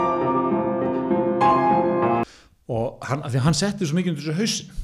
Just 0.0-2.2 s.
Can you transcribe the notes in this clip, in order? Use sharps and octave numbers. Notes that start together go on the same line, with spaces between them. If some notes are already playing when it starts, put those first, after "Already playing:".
Already playing: C3 F3 A#5 D6
C3
F3
C3
F3
C3 G#5 C6
F3
A#2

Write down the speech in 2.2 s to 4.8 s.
Og hann, því að hann setti svo mikið undir þessu hausin,